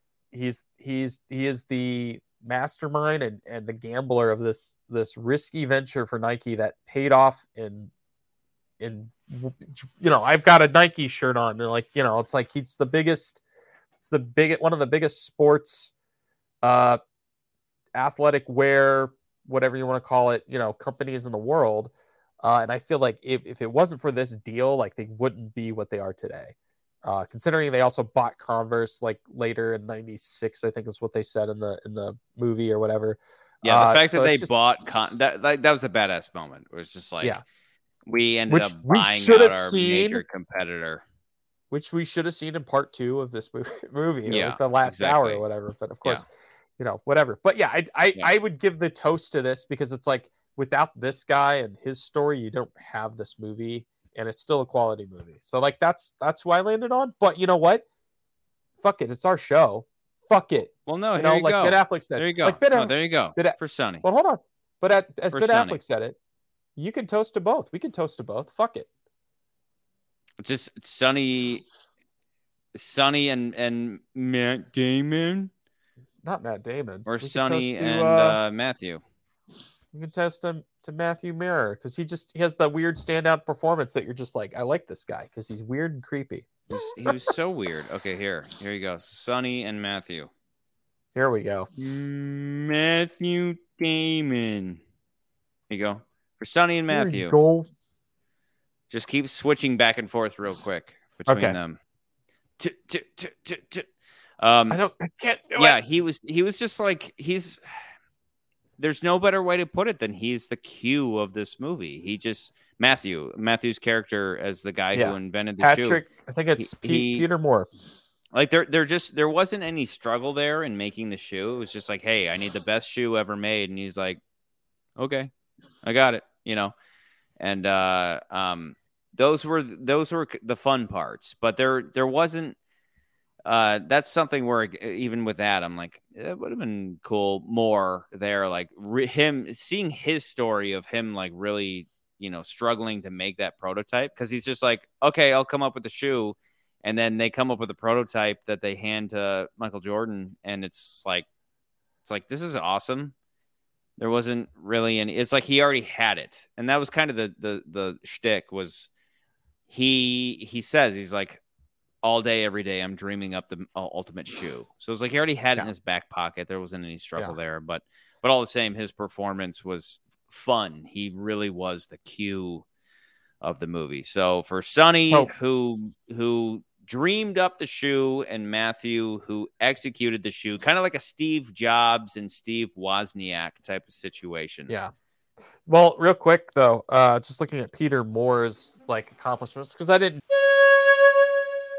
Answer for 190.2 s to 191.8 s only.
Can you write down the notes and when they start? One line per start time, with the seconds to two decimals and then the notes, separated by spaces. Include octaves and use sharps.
190.30 C#5